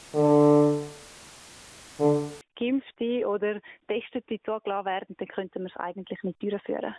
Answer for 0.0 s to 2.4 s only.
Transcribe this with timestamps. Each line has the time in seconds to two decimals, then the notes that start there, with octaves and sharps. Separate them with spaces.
0.15 D3
2.00 D3